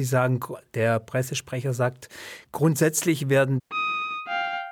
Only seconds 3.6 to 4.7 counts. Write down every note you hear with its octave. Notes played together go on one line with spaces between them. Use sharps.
D#6
F5 G5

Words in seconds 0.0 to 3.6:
sagen, der Pressesprecher sagt, grundsätzlich werden